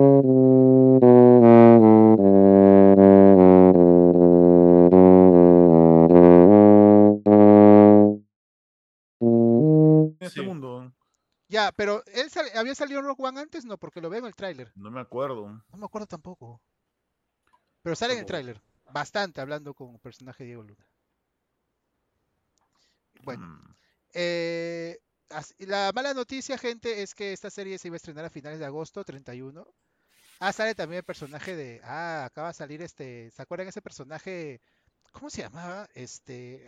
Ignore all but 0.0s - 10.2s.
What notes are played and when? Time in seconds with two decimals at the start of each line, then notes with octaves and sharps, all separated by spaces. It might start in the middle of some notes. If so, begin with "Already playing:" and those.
Already playing: C#3
0.23 C3
1.01 B2
1.40 A#2
1.79 A2
2.18 G2
2.96 G2
3.36 F#2
3.74 F2
4.14 F2
4.91 F#2
5.31 F2
5.70 E2
6.09 F2
6.48 G#2
7.26 G#2
9.21 A#2
9.61 D#3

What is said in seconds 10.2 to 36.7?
en este mundo. Ya, pero él sale- había salido en Rock One antes, no, porque lo veo en el tráiler. No me acuerdo. No me acuerdo tampoco. Pero sale en el tráiler, bastante hablando con el personaje de Diego Luna. Bueno, Mm. Eh, la mala noticia, gente, es que esta serie se iba a estrenar a finales de agosto, 31. Ah, sale también el personaje de. Ah, acaba de salir este. ¿Se acuerdan ese personaje? ¿Cómo se llamaba? Este.